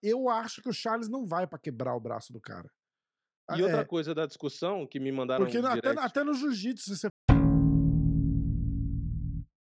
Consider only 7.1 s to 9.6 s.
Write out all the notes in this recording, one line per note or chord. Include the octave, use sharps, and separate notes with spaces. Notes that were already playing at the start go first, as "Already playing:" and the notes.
D#1 A1 D#3 C#4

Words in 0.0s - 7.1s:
Eu acho que o Charles não vai pra quebrar o braço do cara. E outra É, coisa da discussão que me mandaram porque até, até no jiu-jitsu você